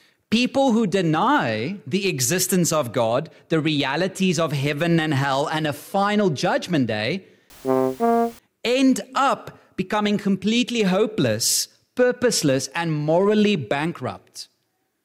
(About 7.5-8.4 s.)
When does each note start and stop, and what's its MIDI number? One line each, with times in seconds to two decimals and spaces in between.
7.66 7.88 48
8.01 8.24 58